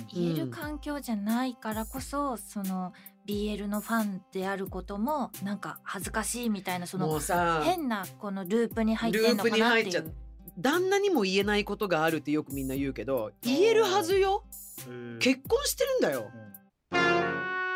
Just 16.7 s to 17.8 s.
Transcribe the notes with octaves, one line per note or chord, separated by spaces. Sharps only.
F#2 C#3 F3 A#3 F4
F#4